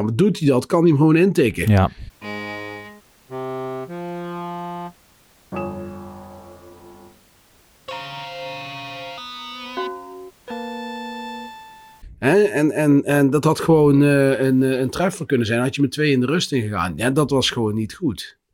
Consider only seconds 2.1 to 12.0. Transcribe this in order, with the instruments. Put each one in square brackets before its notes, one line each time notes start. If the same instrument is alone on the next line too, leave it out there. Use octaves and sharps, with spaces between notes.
[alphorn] G#2 [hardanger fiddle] G#3
[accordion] C3
F3
[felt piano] G1 F2 C#5 G#5 D#6 E7
[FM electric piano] C5 A#5 [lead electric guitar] C#5 F5
[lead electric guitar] B3
[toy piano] C#4 F#4 F5
[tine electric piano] A#3 B4 [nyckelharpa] A5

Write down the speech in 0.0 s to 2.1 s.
Maar doet hij dat, kan hij hem gewoon intikken. Ja.